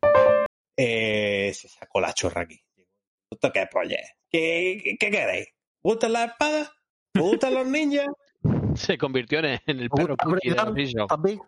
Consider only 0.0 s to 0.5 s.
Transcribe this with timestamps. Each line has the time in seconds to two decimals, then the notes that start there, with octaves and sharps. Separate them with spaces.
0.03 D5
0.15 C5
0.26 D5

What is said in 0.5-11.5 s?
Eh, se sacó la chorra aquí. ¿Esto qué polla es? ¿Qué, qué, qué queréis? ¿Gustan las espadas? ¿Os gustan los ninjas? Se convirtió en, el perro Puki de.